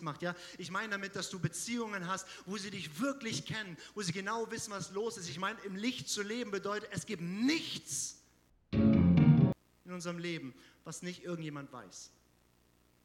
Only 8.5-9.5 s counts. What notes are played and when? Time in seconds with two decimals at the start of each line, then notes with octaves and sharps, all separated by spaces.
8.73 F#1 A2 C#3
8.93 F2
9.17 D3 D#3 A#3
9.37 C3 F#3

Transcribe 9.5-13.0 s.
in unserem Leben, was nicht irgendjemand weiß.